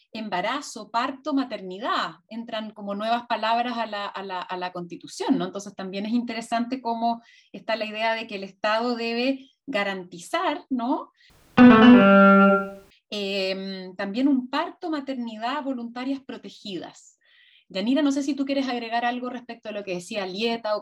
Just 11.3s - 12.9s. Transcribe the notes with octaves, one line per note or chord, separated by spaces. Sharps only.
B3
A3
B3
G3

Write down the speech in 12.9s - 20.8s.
Em, también un parto, maternidad voluntarias protegidas. Yanira, no sé si tú quieres agregar algo respecto a lo que decía Lieta o